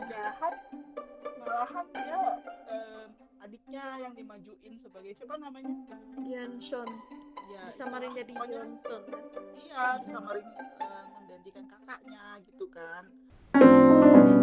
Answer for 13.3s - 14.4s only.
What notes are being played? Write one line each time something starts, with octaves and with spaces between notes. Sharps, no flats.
C#4
A2 F3 C4 D4
D#4
D4
B2 G3 B3 C#4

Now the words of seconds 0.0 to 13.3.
jahat, malahan dia eh, adiknya yang dimajuin sebagai siapa namanya? Johnson Ya, disamarin jadi Johnson iya disamarin eh, menggantikan kakaknya gitu kan.